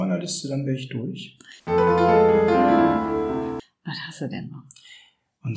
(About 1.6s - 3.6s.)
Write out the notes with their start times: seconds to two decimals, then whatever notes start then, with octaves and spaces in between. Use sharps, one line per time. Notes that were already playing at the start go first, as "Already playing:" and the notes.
1.67 F2 A4
1.78 B4
1.87 F2 F4
1.98 F4
2.07 G#3 A4
2.28 C2 G#4
2.48 G#3 F4
2.53 C4
2.58 D4
2.68 D2 E4
2.78 E4
2.88 D2
3.09 D3
3.29 C3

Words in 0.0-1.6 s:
meiner Liste, dann wäre ich durch.